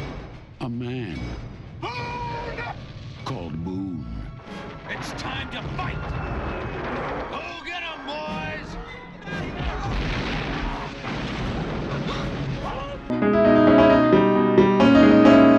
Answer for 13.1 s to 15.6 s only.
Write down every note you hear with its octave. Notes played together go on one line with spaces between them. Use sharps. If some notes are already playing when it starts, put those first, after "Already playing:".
Already playing: B2 D#4
G#3
E4
B2 D#4
D#4
G#3 C#4 E4
C#4 E4
B2 D#4
G3
B2
G3
A#2 C#4
D#4
G#3
D#4
A#2 C#4 E4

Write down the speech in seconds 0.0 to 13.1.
A man. Called Boone. It's time to fight. Go get 'em, boys. I'll